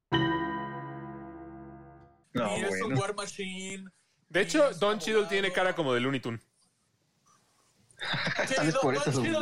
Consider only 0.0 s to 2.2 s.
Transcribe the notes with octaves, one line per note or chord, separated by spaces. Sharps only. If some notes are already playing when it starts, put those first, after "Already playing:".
C#2 E3 B5 G6 A#6 F#7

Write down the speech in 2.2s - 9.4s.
No, ni es un. War Machine. De hecho, Don abogado. tiene cara como de Looney Tune. Sí, por eso